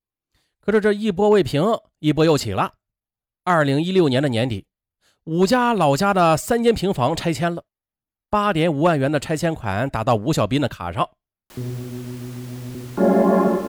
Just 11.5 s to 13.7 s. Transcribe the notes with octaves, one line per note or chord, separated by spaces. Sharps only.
B2
F#3 G3 A3 C#4 F4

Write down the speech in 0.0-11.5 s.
可是这一波未平，一波又起了。二零一六年的年底，吴家老家的三间平房拆迁了。八点五万元的拆迁款打到吴小斌的卡上，